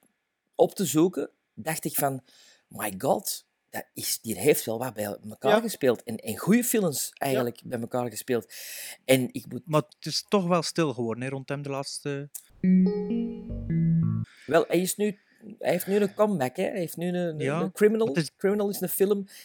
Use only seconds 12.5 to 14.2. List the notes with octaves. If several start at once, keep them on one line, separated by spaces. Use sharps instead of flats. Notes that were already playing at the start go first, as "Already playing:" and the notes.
F#3
G#4
A#3
G1
E3
A2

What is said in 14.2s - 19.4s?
Wel, hij, is nu, hij heeft nu een comeback. Hè. Hij heeft nu een, een- Ja, een Criminal. is- Criminal is een film